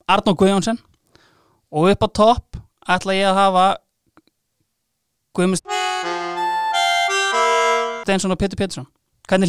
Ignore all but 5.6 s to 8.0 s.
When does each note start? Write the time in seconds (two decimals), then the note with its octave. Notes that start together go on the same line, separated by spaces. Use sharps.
5.68 F#4 G#4
6.04 F3
6.36 A5
6.73 F5 G5
7.09 G4
7.33 A#3 E5 B5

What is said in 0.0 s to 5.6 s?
Arnó Guðjónsson. Og upp á topp ætla ég að hafa Guðmund